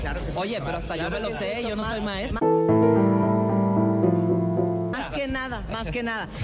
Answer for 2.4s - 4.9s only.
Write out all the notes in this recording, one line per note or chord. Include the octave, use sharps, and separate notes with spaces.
E3 A4
A2
A#4
G3
A2
G3
A2
F3
F3
F3